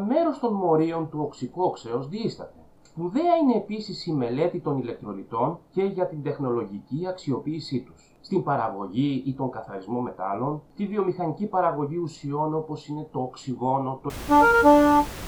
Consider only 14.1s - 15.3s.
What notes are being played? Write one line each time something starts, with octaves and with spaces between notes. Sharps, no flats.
D4
A#4
A#4
D4